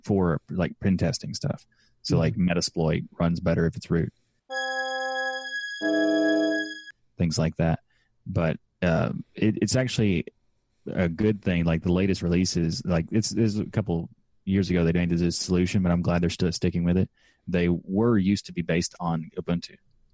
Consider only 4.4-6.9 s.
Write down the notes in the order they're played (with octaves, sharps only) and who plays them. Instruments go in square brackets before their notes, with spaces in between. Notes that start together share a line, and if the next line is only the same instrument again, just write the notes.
[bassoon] C4 [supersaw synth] G#6
[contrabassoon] G#2 [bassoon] E3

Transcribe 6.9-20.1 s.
things like that. But uh, it, it's actually a good thing. Like the latest releases, like it's there's a couple years ago they made this solution, but I'm glad they're still sticking with it. They were used to be based on Ubuntu,